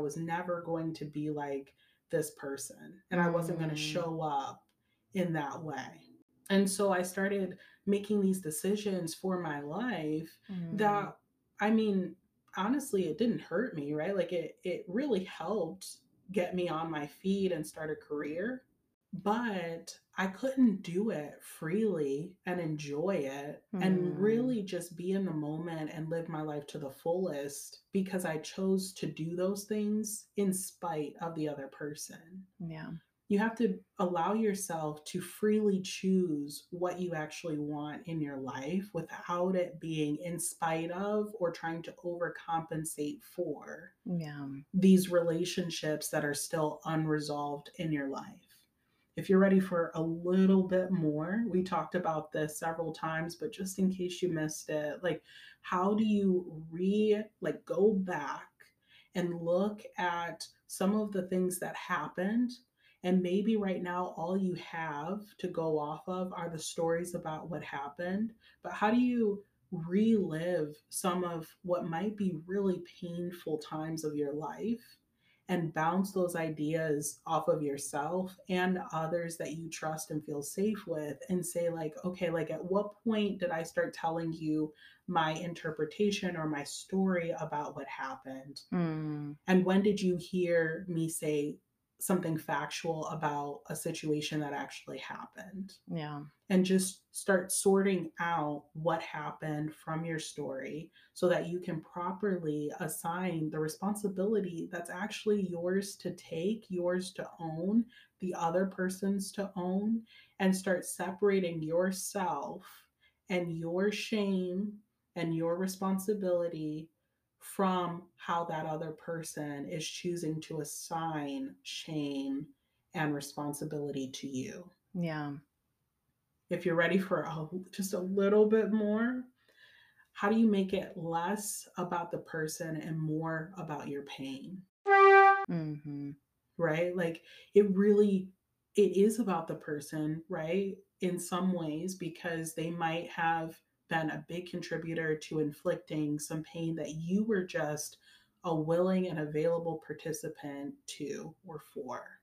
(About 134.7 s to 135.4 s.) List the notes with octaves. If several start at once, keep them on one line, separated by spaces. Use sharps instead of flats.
G4